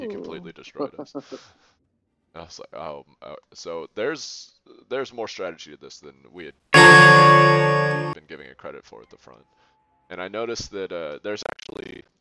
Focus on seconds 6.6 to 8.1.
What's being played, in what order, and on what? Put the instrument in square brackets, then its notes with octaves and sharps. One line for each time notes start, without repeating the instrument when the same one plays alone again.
[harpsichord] D3 F3 A#5 [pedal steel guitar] C#5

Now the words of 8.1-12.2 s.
been giving it credit for at the front. And I noticed that uh, there's actually